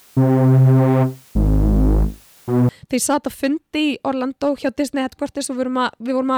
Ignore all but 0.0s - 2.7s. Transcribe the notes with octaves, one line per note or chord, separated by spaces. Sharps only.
C3
G#1
B2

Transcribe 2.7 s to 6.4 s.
ég satt að fundi í Orlando hjá Disney Headquarters og við vorum að, við vorum